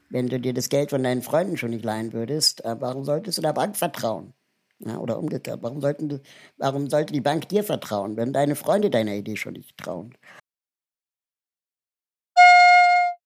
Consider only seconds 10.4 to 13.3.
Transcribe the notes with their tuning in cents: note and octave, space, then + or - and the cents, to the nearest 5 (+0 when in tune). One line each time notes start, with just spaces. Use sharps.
F5 +35